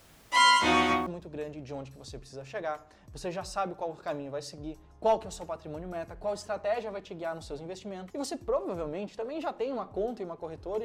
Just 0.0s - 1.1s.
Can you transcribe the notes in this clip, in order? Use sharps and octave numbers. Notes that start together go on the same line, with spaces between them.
B5 C6 F6
E2 F3 D#4 F#4